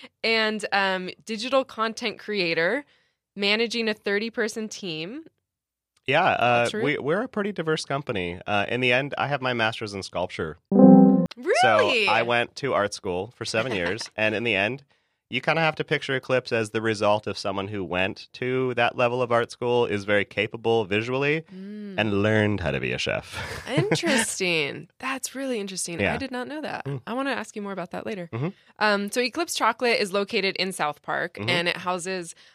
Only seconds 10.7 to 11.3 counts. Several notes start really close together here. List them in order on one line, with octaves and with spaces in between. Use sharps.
G3 B3 C4 F3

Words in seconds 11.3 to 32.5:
Really? So I went to art school for seven years, and in the end, you kind of have to picture Eclipse as the result of someone who went to that level of art school, is very capable visually, Mm. and learned how to be a chef. Interesting. That's really interesting. I did not know that. I want to ask you more about that later. Mhm. Um, so, Eclipse Chocolate is located in South Park Mhm. and it houses